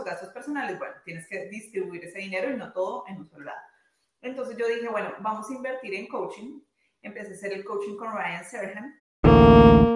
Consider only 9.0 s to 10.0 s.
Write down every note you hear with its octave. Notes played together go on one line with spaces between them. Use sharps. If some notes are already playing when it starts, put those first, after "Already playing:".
A1 D2 A2 A#3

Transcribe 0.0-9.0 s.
gastos personales, bueno, tienes que distribuir ese dinero y no todo en un solo lado. Entonces yo dije, bueno, vamos a invertir en coaching, empecé a hacer el coaching con Ryan Serhan,